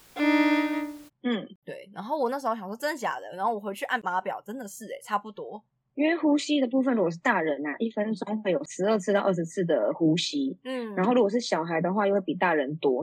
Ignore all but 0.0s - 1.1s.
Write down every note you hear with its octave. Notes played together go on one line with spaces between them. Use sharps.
D4 D#4